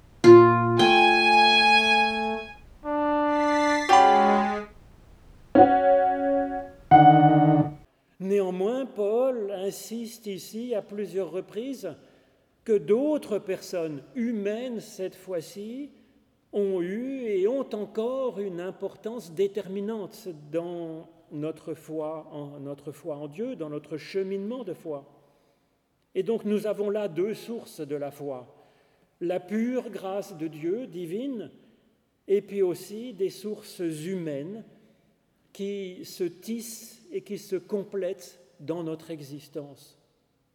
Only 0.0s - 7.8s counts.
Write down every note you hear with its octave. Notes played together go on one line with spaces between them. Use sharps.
A#2 F4
A3 G5 G#5
D4
A6 B6 C7
G#3 C#4 F#4 G4 B5
C#4 F#4
D3 D#3 F#5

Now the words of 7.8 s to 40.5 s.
néanmoins, Paul insiste ici à plusieurs reprises que d'autres personnes humaines, cette fois-ci, ont eu et ont encore une importance déterminante dans notre foi, en, notre foi en Dieu, dans notre cheminement de foi. Et donc nous avons là deux sources de la foi. La pure grâce de Dieu divine, et puis aussi des sources humaines qui se tissent et qui se complètent dans notre existence.